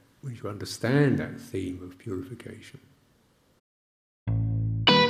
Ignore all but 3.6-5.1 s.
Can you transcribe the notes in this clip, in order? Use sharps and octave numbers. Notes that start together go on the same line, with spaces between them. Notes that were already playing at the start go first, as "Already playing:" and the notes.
A1
D#3 G3 A#3 B4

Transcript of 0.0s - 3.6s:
once you understand that theme of purification.